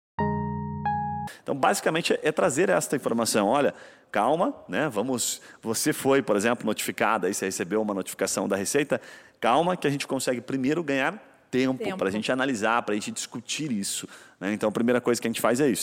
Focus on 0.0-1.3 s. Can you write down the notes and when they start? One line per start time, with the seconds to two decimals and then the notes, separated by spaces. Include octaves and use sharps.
0.18 F2 D3 G#3 A#5
0.86 G#5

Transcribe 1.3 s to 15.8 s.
Então, basicamente, é, é trazer esta informação. Olha, calma, né? Vamos, você foi, por exemplo, notificada, aí você recebeu uma notificação da Receita, calma que a gente consegue primeiro ganhar tempo, tempo. para a gente analisar, para a gente discutir isso. Né? Então, a primeira coisa que a gente faz é isso.